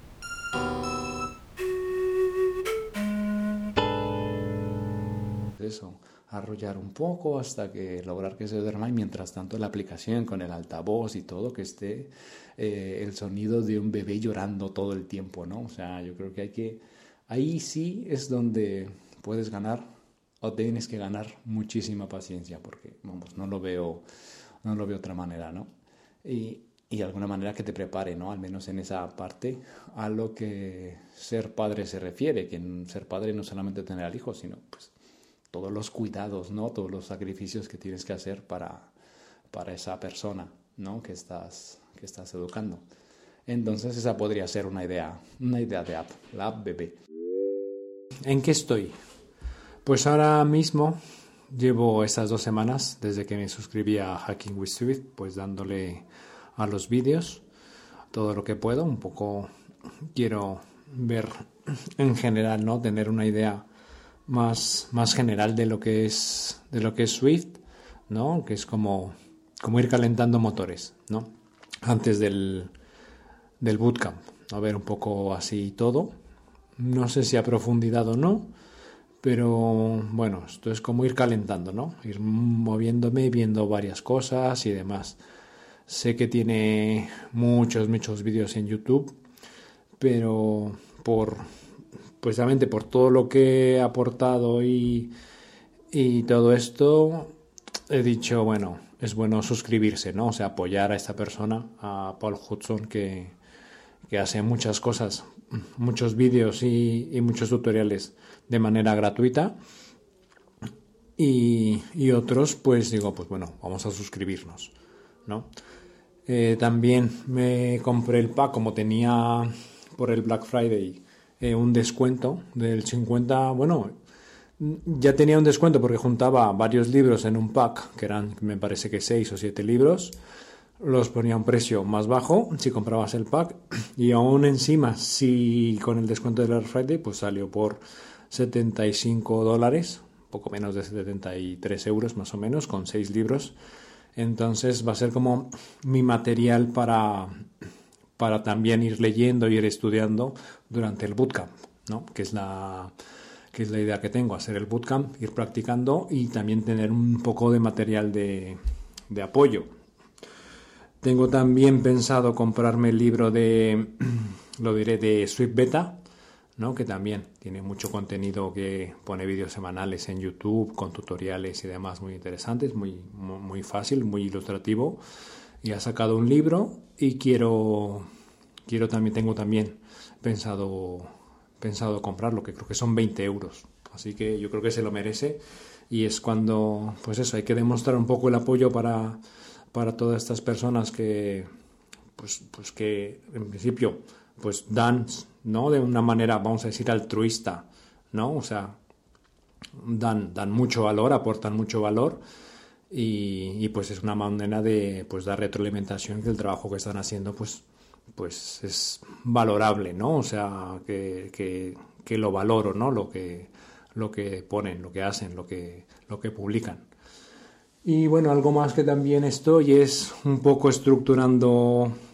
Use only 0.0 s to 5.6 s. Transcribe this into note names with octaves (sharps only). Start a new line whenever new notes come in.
F6
D#2 B2
E6
F#4
A4
G#3
B1 G#2 D4 G#4 A4 B4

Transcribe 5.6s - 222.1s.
eso, arrollar un poco hasta que lograr que se duerma y mientras tanto la aplicación con el altavoz y todo, que esté eh, el sonido de un bebé llorando todo el tiempo, ¿no? O sea, yo creo que hay que, ahí sí es donde puedes ganar o tienes que ganar muchísima paciencia porque, vamos, no lo veo, no lo veo de otra manera, ¿no? Y, de alguna manera que te prepare, ¿no? Al menos en esa parte, a lo que ser padre se refiere, que ser padre no solamente tener al hijo, sino pues todos los cuidados, ¿no? Todos los sacrificios que tienes que hacer para, para esa persona, ¿no? Que estás, que estás educando. Entonces esa podría ser una idea, una idea de app, la app bebé. ¿En qué estoy? Pues ahora mismo Llevo estas dos semanas desde que me suscribí a Hacking with Swift, pues dándole a los vídeos todo lo que puedo. Un poco quiero ver en general, ¿no? Tener una idea más, más general de lo que es de lo que es Swift, ¿no? Que es como, como ir calentando motores, ¿no? Antes del, del bootcamp. A ver un poco así todo. No sé si a profundidad o no pero bueno, esto es como ir calentando, ¿no? Ir moviéndome, viendo varias cosas y demás. Sé que tiene muchos, muchos vídeos en YouTube, pero por precisamente por todo lo que he aportado y, y todo esto, he dicho, bueno, es bueno suscribirse, ¿no? O sea, apoyar a esta persona, a Paul Hudson, que, que hace muchas cosas, muchos vídeos y, muchos tutoriales de manera gratuita. Y, otros, pues digo, pues bueno, vamos a suscribirnos, ¿no? Eh, también me compré el pack, como tenía por el Black Friday eh, un descuento del 50, bueno, ya tenía un descuento porque juntaba varios libros en un pack, que eran, me parece que seis o siete libros, los ponía a un precio más bajo si comprabas el pack y aún encima si con el descuento del Air Friday pues salió por 75 dólares poco menos de 73 euros más o menos con 6 libros entonces va a ser como mi material para para también ir leyendo y ir estudiando durante el bootcamp ¿no? que es la que es la idea que tengo hacer el bootcamp ir practicando y también tener un poco de material de, de apoyo tengo también pensado comprarme el libro de, lo diré, de Swift Beta, ¿no? que también tiene mucho contenido que pone vídeos semanales en YouTube con tutoriales y demás muy interesantes, muy, muy fácil, muy ilustrativo. Y ha sacado un libro y quiero, quiero también, tengo también pensado, pensado comprarlo, que creo que son 20 euros. Así que yo creo que se lo merece y es cuando, pues eso, hay que demostrar un poco el apoyo para para todas estas personas que, pues, pues que en principio, pues dan, ¿no? De una manera, vamos a decir, altruista, ¿no? O sea, dan, dan mucho valor, aportan mucho valor y, pues es una manera de pues dar retroalimentación que el trabajo que están haciendo pues pues es valorable, ¿no? O sea, que, que, que lo valoro, ¿no? Lo que, lo que ponen, lo que hacen, lo que, lo que publican. Y bueno, algo más que también estoy es un poco estructurando